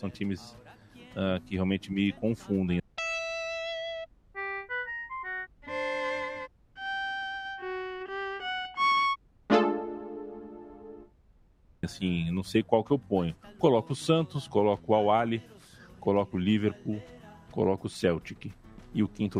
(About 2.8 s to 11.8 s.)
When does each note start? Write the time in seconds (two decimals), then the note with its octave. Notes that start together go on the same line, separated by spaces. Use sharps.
2.98 E5
4.36 G4
4.70 B4
4.87 A#5
5.11 C6
5.24 F#4
5.66 D4 C5
6.79 G5
7.60 F#4
8.08 G4
8.42 F#5
8.77 C#6
9.50 G#3 A3 D4 F4 G#4 A4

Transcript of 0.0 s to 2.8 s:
são times uh, que realmente me confundem,